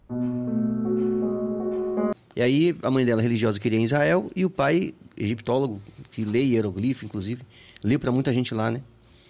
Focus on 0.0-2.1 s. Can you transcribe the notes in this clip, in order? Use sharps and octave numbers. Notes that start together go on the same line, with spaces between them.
B2
A3
F#4
G#3
F#4
G#3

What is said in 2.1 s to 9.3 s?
E aí a mãe dela, religiosa, queria em Israel, e o pai, egiptólogo, que lê hieroglifo, inclusive, leu para muita gente lá, né?